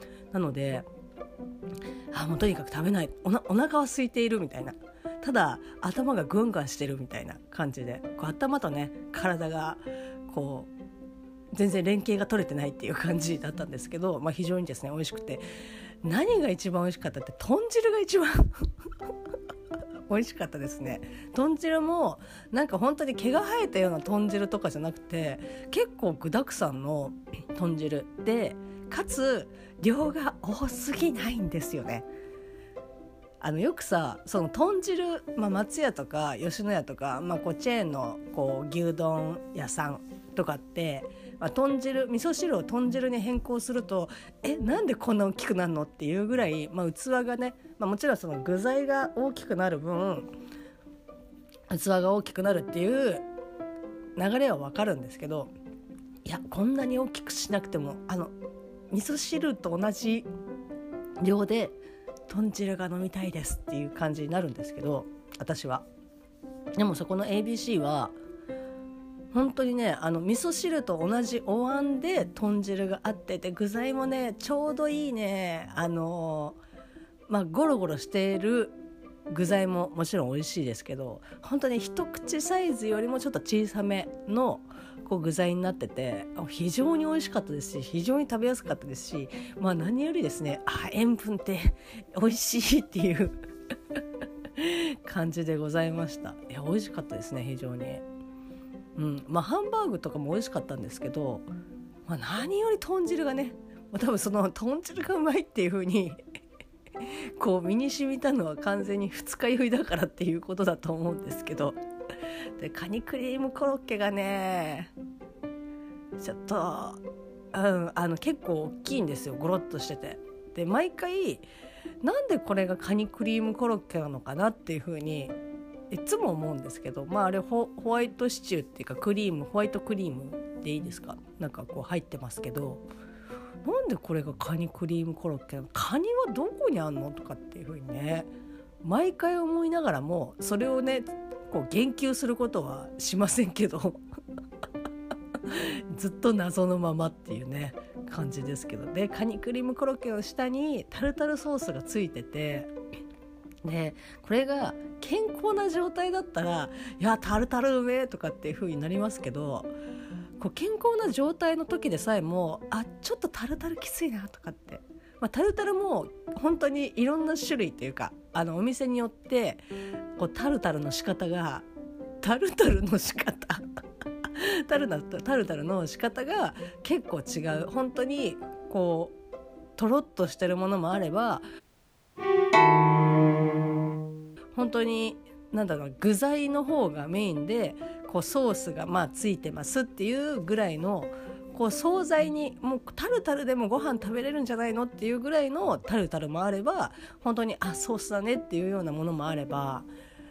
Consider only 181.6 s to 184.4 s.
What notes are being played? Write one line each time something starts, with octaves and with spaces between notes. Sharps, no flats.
F#4 G4
D#3 E4 F#4 A4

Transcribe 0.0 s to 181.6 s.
なのであもうとにかく食べないおなお腹は空いているみたいな。ただ頭がグンガンしてるみたいな感じでこう頭とね体がこう全然連携が取れてないっていう感じだったんですけど、まあ、非常にですね美味しくて。何が一番美味しかったって豚汁が一番美味しかったですね。豚汁もなんか本当に毛が生えたような豚汁とかじゃなくて結構具だくさんの豚汁でかつ量が多すぎないんですよね。あのよくさその豚汁、まあ、松屋とか吉野家とか、まあ、こうチェーンのこう牛丼屋さんとかってまあ、豚汁味噌汁を豚汁に変更するとえなんでこんな大きくなるのっていうぐらい、まあ、器がね、まあ、もちろんその具材が大きくなる分器が大きくなるっていう流れは分かるんですけどいやこんなに大きくしなくてもあの味噌汁と同じ量で豚汁が飲みたいですっていう感じになるんですけど私は。でもそこの ABC は 本当にねあの味噌汁と同じお椀で豚汁があってて具材もねちょうどいいねあのまあゴロゴロしている具材ももちろん美味しいですけど本当に一口サイズよりもちょっと小さめのこう具材になってて非常に美味しかったですし非常に食べやすかったですしまあ何よりですねあ塩分って美味しいっていう感じでございました。いや美味しかったですね非常に。うんまあハンバーグとかも美味しかったんですけど、まあ、何より豚汁がね多分その豚汁がうまいっていう風にこう身に染みたのは完全に二日酔いだからっていうことだと思うんですけど。でカニクリームコロッケがねちょっと、うん、あの結構大きいんですよゴロッとしてて。で毎回なんでこれがカニクリームコロッケなのかなっていうふうにいつも思うんですけどまああれホワイトシチューっていうかクリームホワイトクリームでいいですか？なんかこう入ってますけどなんでこれがカニクリームコロッケなの？カニはどこにあんの？とかっていうふうにね毎回思いながらもそれをねこう言及することはしませんけどずっと謎のままっていうね感じですけどでカニクリームコロッケの下にタルタルソースがついててでこれが健康な状態だったら「いやタルタルうめえ」とかっていう風になりますけどこう健康な状態の時でさえもあちょっとタルタルきついなとかって、まあ、タルタルも本当にいろんな種類っていうかあのお店によってこうタルタルの仕方がタルタルの仕方タルタルタルタルの仕方が結構違う。本当にこうとろっとしてるものもあれば